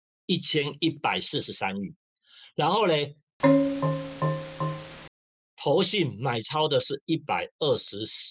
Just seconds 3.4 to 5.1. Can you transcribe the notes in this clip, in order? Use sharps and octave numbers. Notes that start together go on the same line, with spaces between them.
D#3 C#4 C#5
D#3
D#3
D#3